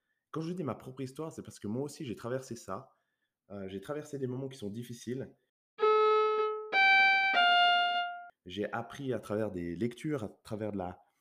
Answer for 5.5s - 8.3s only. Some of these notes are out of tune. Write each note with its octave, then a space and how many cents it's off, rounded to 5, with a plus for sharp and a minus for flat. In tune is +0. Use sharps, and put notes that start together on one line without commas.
A4 -35
G5 -15
F5 +15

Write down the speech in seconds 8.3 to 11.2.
J'ai appris à travers des lectures, à travers de